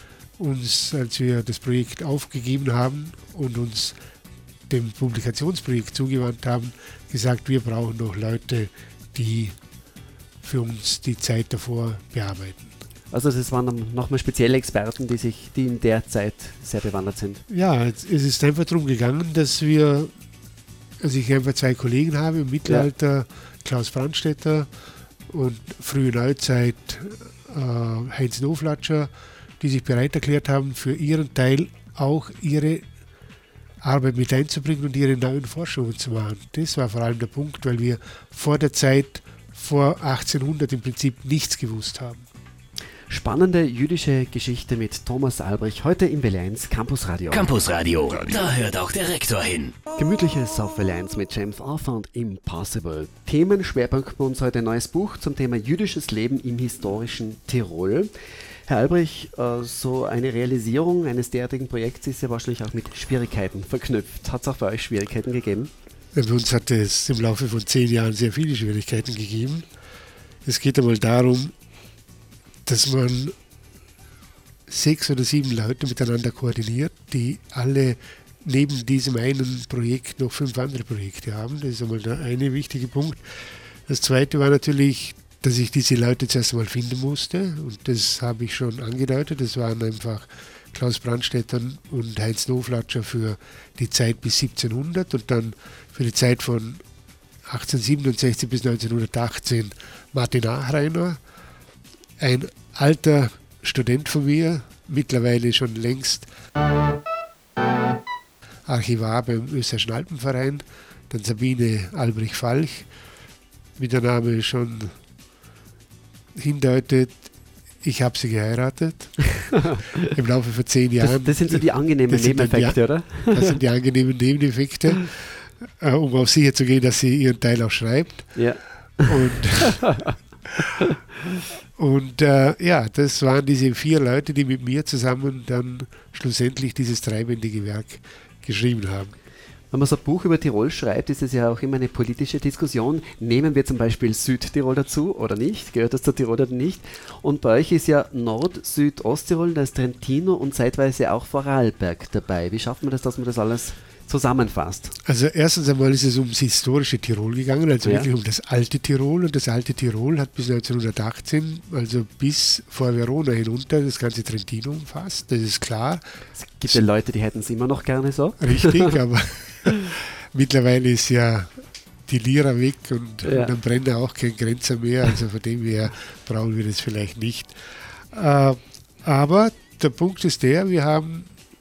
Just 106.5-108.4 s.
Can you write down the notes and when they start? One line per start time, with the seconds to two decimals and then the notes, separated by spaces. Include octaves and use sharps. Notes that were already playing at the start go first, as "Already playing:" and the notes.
106.55 D2 D3 A3 F#5
107.06 E5
107.57 B2 F#3 A3 G5
108.07 B5